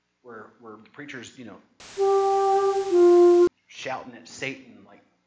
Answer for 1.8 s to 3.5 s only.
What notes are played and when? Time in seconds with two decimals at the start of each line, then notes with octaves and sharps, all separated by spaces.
1.98 G4
2.91 F4